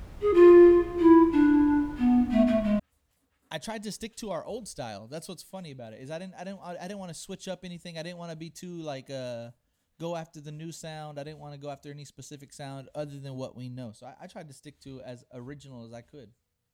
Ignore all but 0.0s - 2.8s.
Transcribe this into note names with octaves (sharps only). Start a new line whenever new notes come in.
G#4
F4
E4
D4
B3
A3
A3
G#3